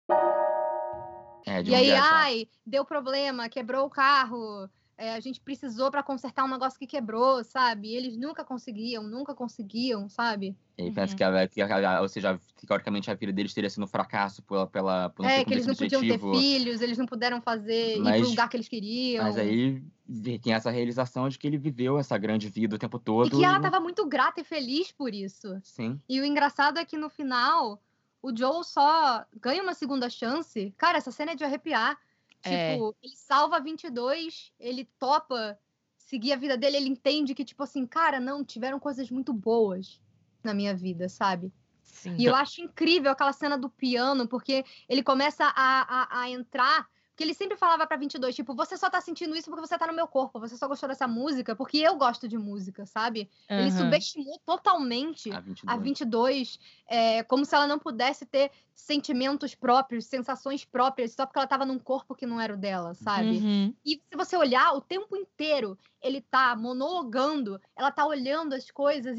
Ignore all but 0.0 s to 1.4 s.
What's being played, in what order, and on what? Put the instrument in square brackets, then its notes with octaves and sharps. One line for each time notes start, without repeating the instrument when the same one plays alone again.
[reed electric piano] F4 D5 D#5 F#5 G#5 A#5